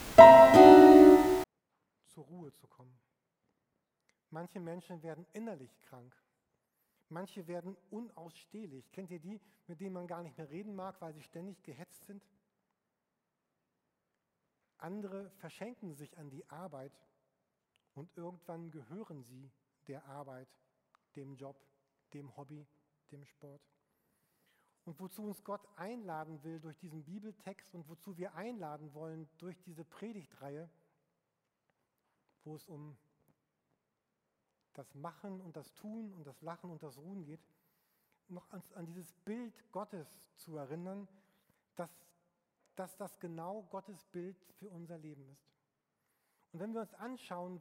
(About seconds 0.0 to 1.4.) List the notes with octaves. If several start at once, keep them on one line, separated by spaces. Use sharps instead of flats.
C4 E5 A#5
D4 D#4 F#4